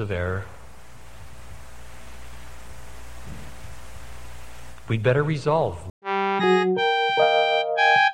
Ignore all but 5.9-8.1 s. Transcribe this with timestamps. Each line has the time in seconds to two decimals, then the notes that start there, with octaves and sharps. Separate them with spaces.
6.04 G3
6.39 F#3 F#4 G#4 A#6
6.77 A#4 G5
7.17 A#4 D#5 F5
7.77 G5 G#5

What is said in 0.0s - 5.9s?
of error. We'd better resolve